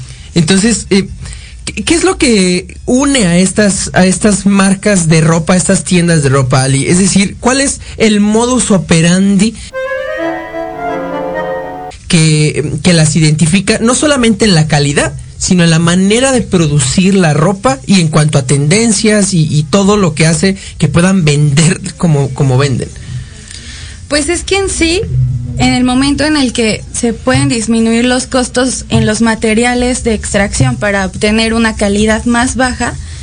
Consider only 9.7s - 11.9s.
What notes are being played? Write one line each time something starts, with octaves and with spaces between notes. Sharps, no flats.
C5
C#5
D5
D#5
D3 E4 E5
D3
E4 E5
F#2
F5
F3 E4 E5
D3 D4 D5
D3 D#4 D#5
F#2